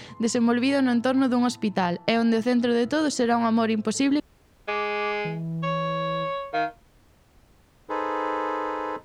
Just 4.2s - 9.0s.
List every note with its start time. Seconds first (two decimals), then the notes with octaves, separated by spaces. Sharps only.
4.68 G#3 D6
5.25 E3
5.63 C#5
6.53 D#3 F5
7.89 D#4 G#4 A4 B4 C5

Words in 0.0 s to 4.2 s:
desenvolvido no entorno dun hospital, e onde o centro de todo será un amor imposible